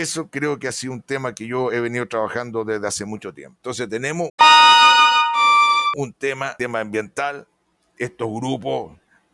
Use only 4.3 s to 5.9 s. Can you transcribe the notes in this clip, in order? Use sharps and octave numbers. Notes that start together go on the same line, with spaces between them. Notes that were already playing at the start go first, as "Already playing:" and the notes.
A#5 D#6 F#6
D6